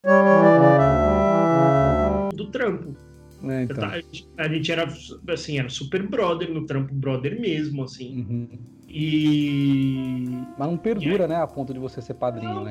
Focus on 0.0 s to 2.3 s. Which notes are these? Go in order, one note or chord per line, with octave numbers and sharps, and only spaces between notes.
G3 C#5
C#5
E3
D5
C#3
D5
D2 E5
G3
E3
C#3
D2
G3